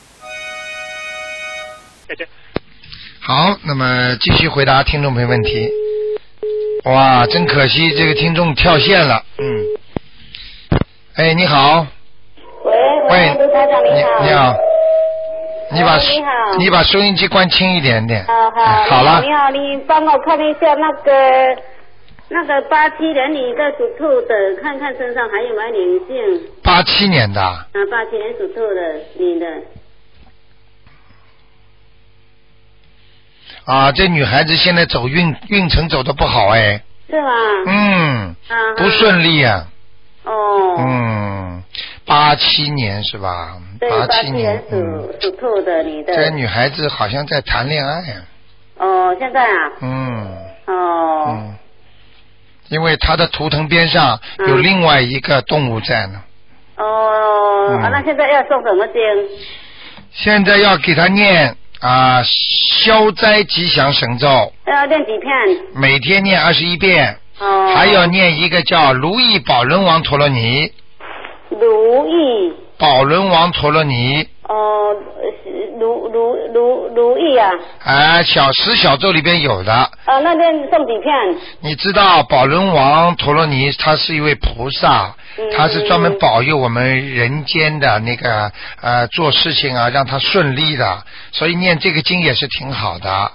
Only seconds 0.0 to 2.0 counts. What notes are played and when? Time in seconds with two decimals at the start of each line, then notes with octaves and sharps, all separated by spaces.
0.21 D#5 F#5 D#6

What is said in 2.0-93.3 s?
再见。好，那么继续回答听众朋友问题。哇，真可惜，这个听众跳线了。嗯。哎，你好。喂喂，卢台长你你好。你好。你把喂你你把收音机关轻一点点。好好，哎好了你。好，你帮我看一下那个那个八七年女的属兔的，看看身上还有没有灵性。八七年的，啊，八七年属兔的女的，啊，这女孩子现在走运运程走的不好哎，是吗？嗯，啊，不顺利啊，哦。嗯，八七年是吧？对，八七七年嗯，属属兔的女的。这女孩子好像在谈恋爱啊，哦，现在啊，嗯。哦，嗯，因为她的图腾边上嗯。有另外一个动物在呢，哦，嗯。啊，那现在要送什么经？现在要给她念啊消灾吉祥神咒，要念几遍？每天念二十一遍，哦。还要念一个叫如意宝轮王陀罗尼，如意。宝轮王陀罗尼，哦，是如如如如意啊，哎，小十小咒里边有的。啊，那边送几片？你知道宝轮王陀罗尼他是一位菩萨，嗯他是专门保佑我们人间的那个呃做事情啊，让他顺利的，所以念这个经也是挺好的。